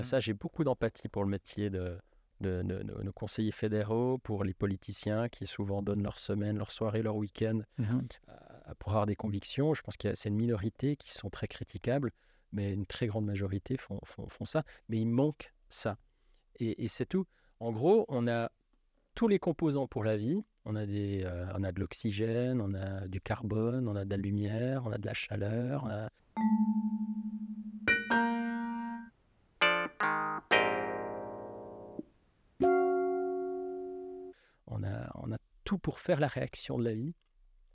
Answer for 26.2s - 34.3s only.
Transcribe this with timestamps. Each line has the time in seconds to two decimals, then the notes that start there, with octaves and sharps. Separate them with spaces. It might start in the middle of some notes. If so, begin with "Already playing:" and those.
26.37 G#3 A3
27.88 F#6 A#6 D7
28.10 A#3 A#5 G6
29.61 F3 D4 A4 D5
30.00 D#3 G#3
30.51 A#1 G#2 C4 G4 A#4 D#5
32.60 C#4 F#4 F5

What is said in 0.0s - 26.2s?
ça. J'ai beaucoup d'empathie pour le métier de, de, nos conseillers fédéraux, pour les politiciens qui souvent donnent leur semaine, leur soirée, leur week-end mmh pour avoir des convictions. Je pense que c'est une minorité qui sont très critiquables mais une très grande majorité font, font, ça. Mais il manque ça. Et, c'est tout. En gros, on a tous les composants pour la vie. On a, des, euh, on a de l'oxygène, on a du carbone, on a de la lumière, on a de la chaleur,